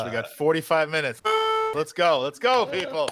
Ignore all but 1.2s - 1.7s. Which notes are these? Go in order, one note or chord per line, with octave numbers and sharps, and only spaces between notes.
A4